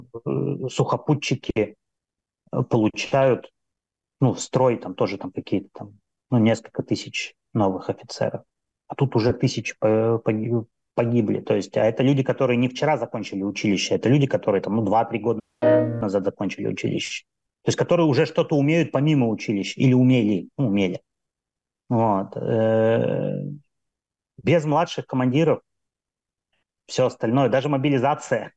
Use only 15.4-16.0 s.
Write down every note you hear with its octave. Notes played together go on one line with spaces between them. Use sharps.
A#2 B3 D#4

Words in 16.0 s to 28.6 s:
назад закончили училище. То есть, которые уже что-то умеют помимо училища или умели, ну, умели. Вот. Э, без младших командиров все остальное, даже мобилизация